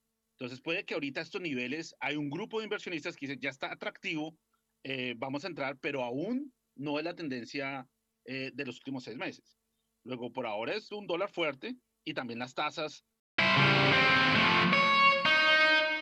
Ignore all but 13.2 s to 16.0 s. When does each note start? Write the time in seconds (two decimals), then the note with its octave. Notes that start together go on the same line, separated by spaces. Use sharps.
13.39 E4 C5
13.57 C#3 G3
13.91 D#2 C4
14.35 F3 A3
14.73 C#5
15.26 D#4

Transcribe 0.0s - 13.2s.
Entonces puede que ahorita estos niveles hay un grupo de inversionistas que dicen ya está atractivo, eh, vamos a entrar, pero aún no es la tendencia eh, de los últimos seis meses. Luego, por ahora es un dólar fuerte y también las tasas